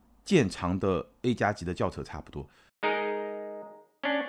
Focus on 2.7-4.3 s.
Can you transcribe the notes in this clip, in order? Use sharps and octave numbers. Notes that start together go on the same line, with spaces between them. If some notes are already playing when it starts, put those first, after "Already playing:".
G#3 D#4 G#4 A#4
C#4 D4